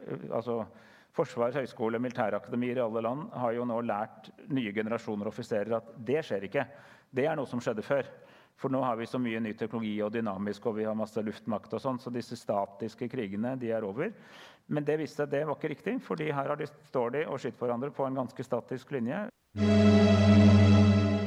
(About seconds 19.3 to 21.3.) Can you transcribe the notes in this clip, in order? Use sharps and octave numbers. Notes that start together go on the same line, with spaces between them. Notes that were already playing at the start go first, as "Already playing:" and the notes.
G2 G#3 E5